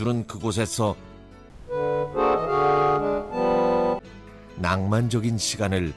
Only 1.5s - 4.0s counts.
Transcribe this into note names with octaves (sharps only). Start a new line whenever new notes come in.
D3 B4
A#3 D4 F#4 G#4 A4 C5
E3 D#5
D3 F#4 G#4 F5
G#3 D4
F3 G3 B3 A5